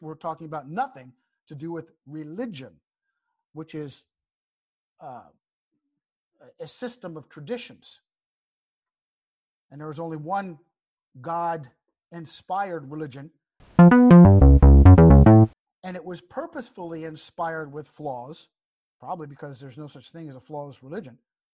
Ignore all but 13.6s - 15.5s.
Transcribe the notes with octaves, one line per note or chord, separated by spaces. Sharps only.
F3
B3
F3
G2
C#2
C#2
F#2
E2
C#2
A2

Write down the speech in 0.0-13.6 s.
We're talking about nothing to do with religion, which is uh, a system of traditions. And there was only one God inspired religion,